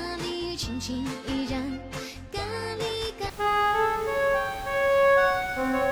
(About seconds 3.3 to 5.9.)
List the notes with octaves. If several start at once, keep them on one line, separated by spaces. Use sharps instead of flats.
G#4
A4
C#5
G5
C#5
F#5
C4
C#5